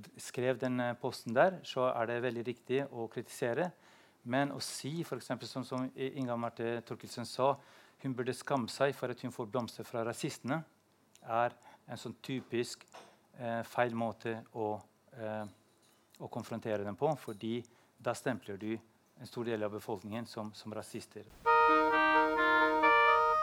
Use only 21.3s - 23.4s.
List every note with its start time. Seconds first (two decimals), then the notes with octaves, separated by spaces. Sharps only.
21.46 A#4 D#5
21.69 D#4
21.91 D#4 G4
22.14 A#4
22.37 D#4 F4
22.61 A#4
22.83 A#4 D5
23.07 D#5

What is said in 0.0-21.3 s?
skrev den posten der, så er det veldig riktig å kritisere. Men å si f.eks. som, som Inga Marte Torkelsen sa hun burde skamme seg for at hun får blomster fra rasistene, er en sånn typisk eh, feil måte å, eh, å, konfrontere dem på. fordi da stempler du en stor del av befolkningen som, som rasister.